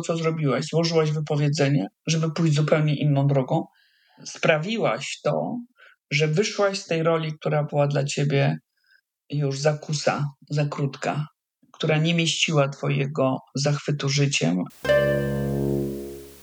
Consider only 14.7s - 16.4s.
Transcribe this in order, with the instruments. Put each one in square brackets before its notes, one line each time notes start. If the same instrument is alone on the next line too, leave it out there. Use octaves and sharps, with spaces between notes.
[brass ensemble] C#2 [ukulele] C5 D5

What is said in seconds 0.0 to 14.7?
co zrobiłaś. Złożyłaś wypowiedzenie, żeby pójść zupełnie inną drogą. Sprawiłaś to, że wyszłaś z tej roli, która była dla ciebie już za kusa, za krótka, która nie mieściła twojego zachwytu życiem,